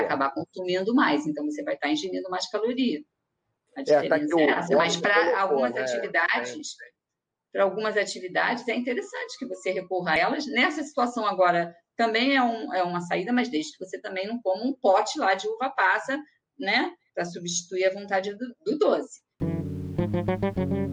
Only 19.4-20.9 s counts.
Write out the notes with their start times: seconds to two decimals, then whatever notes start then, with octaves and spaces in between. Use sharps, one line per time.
19.41 F#2 D3 E3
19.98 G#2 F3
20.14 F3
20.28 F#3
20.43 G3
20.56 F#2 C#3 F#3
20.71 G3